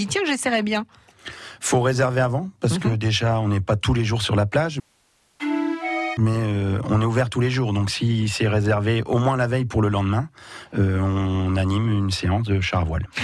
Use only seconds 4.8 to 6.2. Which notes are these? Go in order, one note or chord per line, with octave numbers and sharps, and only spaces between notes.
D4 E4
D#5 F#5